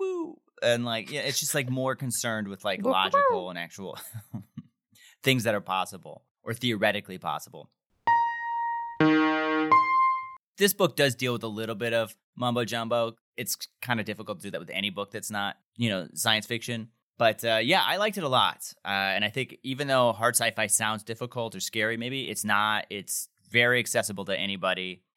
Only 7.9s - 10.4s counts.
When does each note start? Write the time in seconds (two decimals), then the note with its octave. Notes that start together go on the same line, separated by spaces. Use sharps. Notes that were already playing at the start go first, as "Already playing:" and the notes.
8.07 A#5
9.00 D#3
9.72 C6